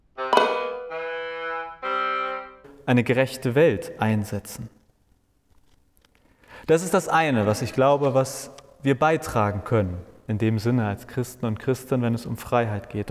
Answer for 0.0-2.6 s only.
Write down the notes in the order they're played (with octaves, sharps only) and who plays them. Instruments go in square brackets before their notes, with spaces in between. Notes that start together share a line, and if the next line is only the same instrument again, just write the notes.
[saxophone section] C3
[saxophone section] G#3 A#3 B3 [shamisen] B4 B5
[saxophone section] E3
G3 C4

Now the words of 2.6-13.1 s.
eine gerechte Welt einsetzen. Das ist das eine, was ich glaube, was wir beitragen können, in dem Sinne als Christen und Christen, wenn es um Freiheit geht.